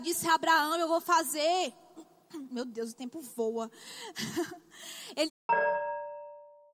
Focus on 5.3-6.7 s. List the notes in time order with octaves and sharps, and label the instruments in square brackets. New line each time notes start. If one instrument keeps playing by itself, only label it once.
[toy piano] D5 A#5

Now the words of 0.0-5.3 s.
e disse Abraão: Eu vou fazer. Meu Deus, o tempo voa. Ele